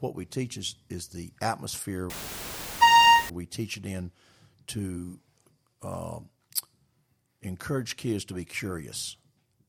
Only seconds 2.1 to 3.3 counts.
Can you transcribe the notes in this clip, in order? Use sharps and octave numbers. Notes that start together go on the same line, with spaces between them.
A#5